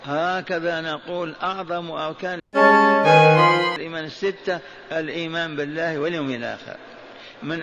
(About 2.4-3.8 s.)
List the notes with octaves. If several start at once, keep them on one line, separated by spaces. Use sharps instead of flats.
G3 G#3 C#4 A5
D#3 B4 G#5
F3 B5 C6